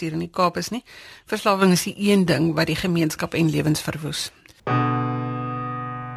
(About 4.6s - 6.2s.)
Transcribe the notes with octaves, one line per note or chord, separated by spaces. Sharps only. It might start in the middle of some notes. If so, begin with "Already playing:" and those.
B2 D3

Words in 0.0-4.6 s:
hier in die Kaap is nie. Verslawing is die een ding wat die gemeenskap en lewens verwoes.